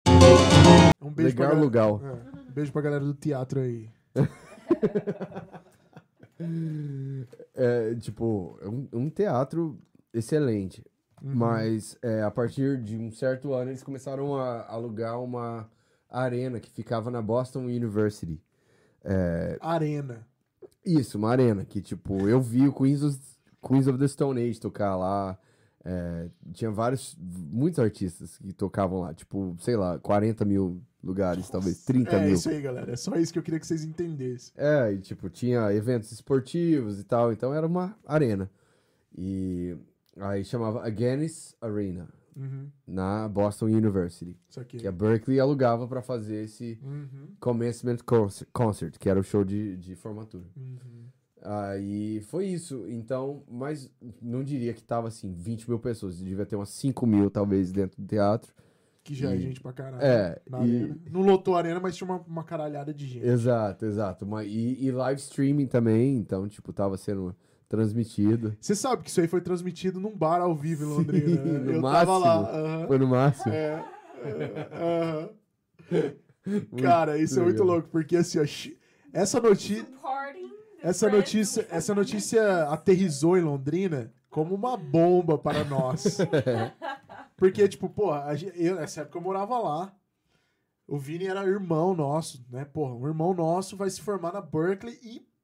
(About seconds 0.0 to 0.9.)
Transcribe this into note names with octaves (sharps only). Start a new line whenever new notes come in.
F2 B2
C#4 F#4 G4 C5
E4 G#4 D5
A#2 D3 E3 A#3 D4
F#2 F3 E4 G#4 D#5 A#5
A2 D#3 D#4 G#5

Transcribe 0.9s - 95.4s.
Um beijo pra legal galera- lugar. É, um beijo pra galera do teatro aí. É, tipo, é um, um teatro excelente. Uhum. Mas é, a partir de um certo ano eles começaram a alugar uma arena que ficava na Boston University. É, Arena. Isso, uma arena que, tipo, eu vi o Queens of, Queens of the Stone Age tocar lá. é, tinha vários, muitos artistas que tocavam lá, tipo, sei lá, 40 mil lugares, talvez 30 é mil. isso aí, galera. É só isso que eu queria que vocês entendessem. É, e tipo, tinha eventos esportivos e tal, então era uma arena. E aí chamava Agganis Arena, Uhum. na Boston University, que a Berkeley alugava pra fazer esse Uhum. Commencement Concer- Concert, que era o show de, de formatura. Uhum. Aí foi isso, então, mas não diria que tava assim, 20 mil pessoas, devia ter umas 5 mil talvez dentro do teatro. Que já é E- gente pra caralho. É, Na e-. Não lotou a arena, mas tinha uma, uma caralhada de gente. Exato, exato. Uma, e, e live streaming também, então, tipo, tava sendo transmitido. Você sabe que isso aí foi transmitido num bar ao vivo em Londrina. né? no eu máximo. tava lá. aham. Foi no máximo. É. aham. Cara, isso é muito legal. louco, porque assim, ó, essa notícia. Essa notícia, essa notícia aterrizou em Londrina como uma bomba para nós. Porque, tipo, pô, eu, nessa época eu morava lá. O Vini era irmão nosso, né? Porra, um irmão nosso vai se formar na Berkeley e,